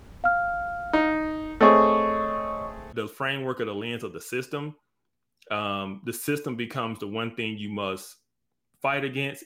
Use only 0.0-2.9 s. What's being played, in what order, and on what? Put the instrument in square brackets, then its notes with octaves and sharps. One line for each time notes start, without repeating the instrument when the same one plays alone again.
[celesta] F5 F6
[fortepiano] D#4
[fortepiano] A3 C4 G#4 [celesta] C#5 D#5 C#6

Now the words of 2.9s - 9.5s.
the framework of the lens of the system, um, the system becomes the one thing you must fight against,